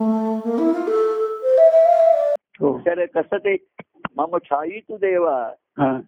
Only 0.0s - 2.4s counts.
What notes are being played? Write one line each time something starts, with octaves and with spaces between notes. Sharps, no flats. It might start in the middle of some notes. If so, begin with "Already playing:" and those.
Already playing: A3
A#3
E4
F4
A4
C5
E5
E5
F5
E5
D5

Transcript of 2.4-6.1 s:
हो. तर कसं ते मम छाई तू देवा हा.